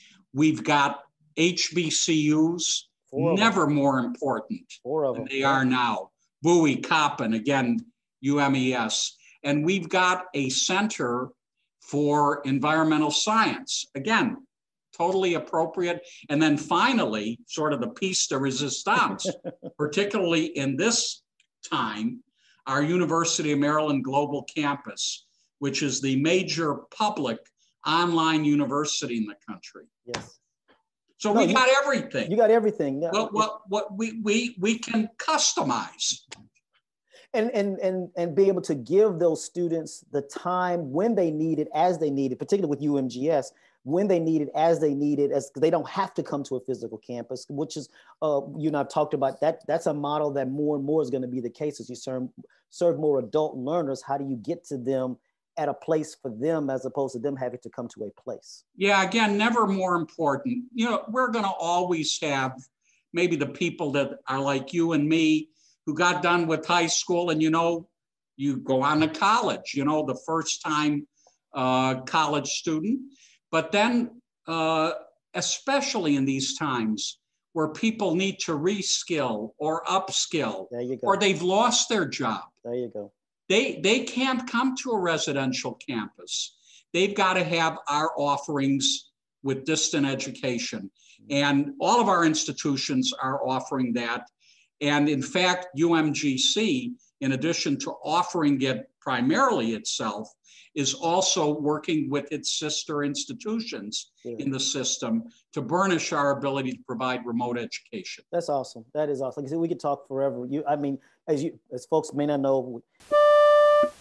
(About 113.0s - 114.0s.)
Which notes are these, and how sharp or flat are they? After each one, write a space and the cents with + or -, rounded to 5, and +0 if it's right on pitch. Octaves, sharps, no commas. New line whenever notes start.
D5 +10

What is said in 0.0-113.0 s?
We've got HBCUs, never more important than they are now. Bowie, Coppin, again, UMES. And we've got a center for environmental science. Again, totally appropriate. And then finally, sort of the piece de resistance, particularly in this time, our University of Maryland Global Campus, which is the major public online university in the country. Yes. So no, we got you, everything. You got everything. Yeah. What, what, what we, we, we can customize. And, and, and, and be able to give those students the time when they need it, as they need it, particularly with UMGC, when they need it, as they need it, as they don't have to come to a physical campus, which is, uh, you know, I've talked about that. That's a model that more and more is going to be the case as you serve, more adult learners. How do you get to them at a place for them as opposed to them having to come to a place? Yeah, again, never more important. You know, we're going to always have maybe the people that are like you and me who got done with high school and, you know, you go on to college, you know, the first time uh, college student but then, uh, especially in these times where people need to reskill or upskill, or they've lost their job. There you go. They, they can't come to a residential campus. They've got to have our offerings with distant education. Mm-hmm. And all of our institutions are offering that. And in fact, UMGC, in addition to offering it primarily itself, is also working with its sister institutions yeah. in the system to burnish our ability to provide remote education. That's awesome. That is awesome. Like we could talk forever. You, I mean, as you, as folks may not know,